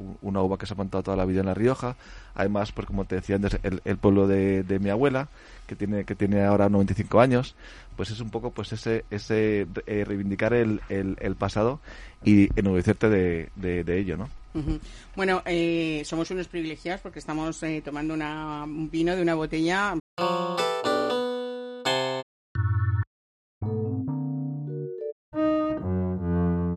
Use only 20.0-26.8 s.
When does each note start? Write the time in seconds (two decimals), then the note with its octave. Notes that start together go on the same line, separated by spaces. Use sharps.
20.18 F3 F#3
20.58 G4 A4 B4 E5 A5
20.84 B1 D4 G4
21.10 B3
21.85 C3 F#5 G#5 A5 C6
22.55 F#2 A2
23.62 G#2 B2 A3 A4
23.85 C4
24.07 D3 A#3 D4
24.67 F#4 A#4
24.98 A4 A#4 D5
25.35 D#4
25.82 F#2
26.21 F2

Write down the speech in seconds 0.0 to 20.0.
una uva que se ha montado toda la vida en la Rioja. Además pues como te decía antes el, el pueblo de, de, mi abuela que tiene que tiene ahora 95 años pues es un poco pues ese ese eh, reivindicar el, el, el, pasado y enorgullecerte de, de, de ello no bueno, eh, somos unos privilegiados porque estamos eh, tomando una, un vino de una botella